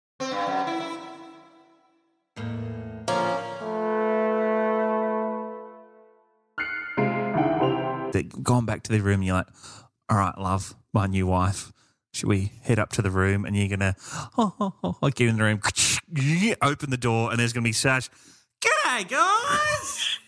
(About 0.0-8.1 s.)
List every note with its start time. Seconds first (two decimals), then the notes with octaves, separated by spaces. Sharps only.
0.20 C4
0.31 G2
0.47 F#2
0.67 E4
0.80 E4
2.36 E2 A2 A#3
3.08 A#2 D3 F3 A#3 C#4
3.62 A3 F4 B4
6.58 F6 F#6 A6 C7 C#7
6.97 C3 G#3 F4 C7 D7
7.34 C2 D#3 E3 D4 F#5 G5
7.60 C3 E4 G4 C5 G5 F7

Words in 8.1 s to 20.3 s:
They've gone back to their room. You're like, "All right, love, my new wife. should we head up to the room and you're gonna oh, oh, oh, oh, get in the room, open the door, and there's gonna be Sash. G'day, guys!